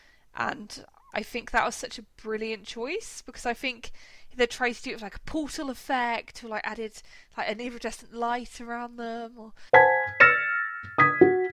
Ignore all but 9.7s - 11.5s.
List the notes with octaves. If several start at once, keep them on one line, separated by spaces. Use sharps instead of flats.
C5 F#5 G#5 A5 G#6 B6
E6 F6 A6 A#6 C#7 E7
D#6 G#6 B6
F#4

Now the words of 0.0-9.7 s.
And I think that was such a brilliant choice because I think they tried to do it with like a portal effect or like added like an iridescent light around them or